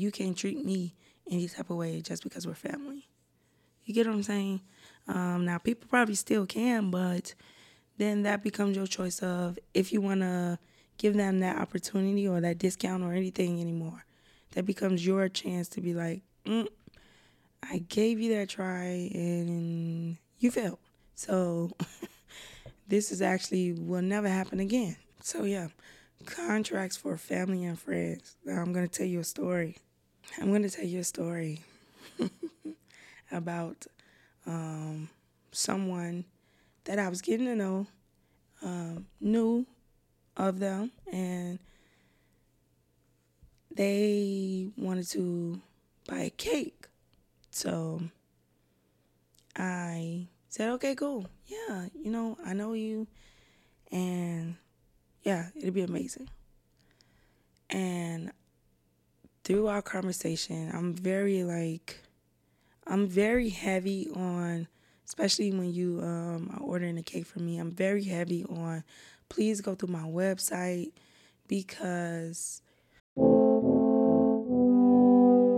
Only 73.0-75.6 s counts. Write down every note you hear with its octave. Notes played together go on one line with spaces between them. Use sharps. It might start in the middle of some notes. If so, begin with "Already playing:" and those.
D2 C3 E3 A3 C4
E2 B2 A3 C4
F#2 E3
E2 B2 G3 B3
G2 D3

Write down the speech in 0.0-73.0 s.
you can't treat me any type of way just because we're family. You get what I'm saying? Um, now, people probably still can, but then that becomes your choice of if you want to give them that opportunity or that discount or anything anymore. That becomes your chance to be like, mm, I gave you that try and you failed. So this is actually will never happen again. So yeah, contracts for family and friends. Now I'm gonna tell you a story. I'm going to tell you a story about um, someone that I was getting to know, um, knew of them, and they wanted to buy a cake. So I said, okay, cool. Yeah, you know, I know you, and yeah, it'll be amazing. And through our conversation, I'm very like, I'm very heavy on especially when you um, are ordering a cake from me. I'm very heavy on please go to my website because,